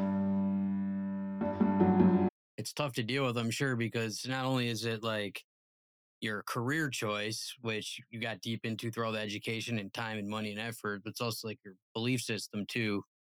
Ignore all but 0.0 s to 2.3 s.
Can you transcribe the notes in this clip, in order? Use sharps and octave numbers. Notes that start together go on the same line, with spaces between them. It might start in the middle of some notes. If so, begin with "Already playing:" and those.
Already playing: G2 G3
G2 G3
G2 G3
F#2 F#3
F#2 F#3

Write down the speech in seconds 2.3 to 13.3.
it's tough to deal with, I'm sure, because not only is it like your career choice, which you got deep into through all the education and time and money and effort, but it's also like your belief system too.